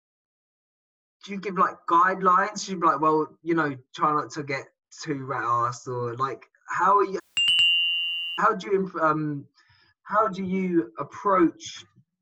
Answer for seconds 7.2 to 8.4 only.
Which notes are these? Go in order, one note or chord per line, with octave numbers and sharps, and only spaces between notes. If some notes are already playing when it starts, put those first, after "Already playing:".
F7
F#7
F7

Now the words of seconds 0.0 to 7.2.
do you give like guidelines? you be like, well, you know, try not to get too rat assed, or like, how are you?